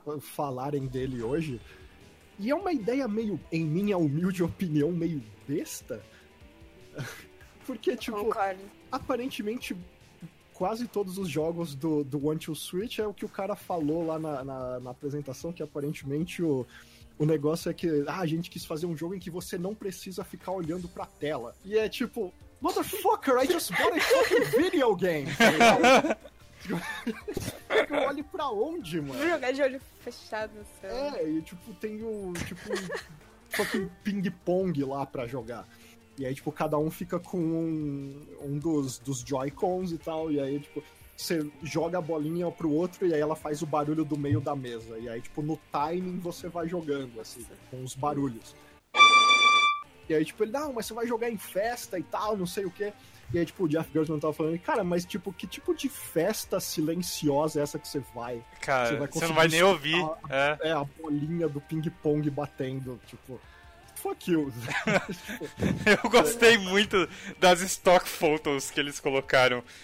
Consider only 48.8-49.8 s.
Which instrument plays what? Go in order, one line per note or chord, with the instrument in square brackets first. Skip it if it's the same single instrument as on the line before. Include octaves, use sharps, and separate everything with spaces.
[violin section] D6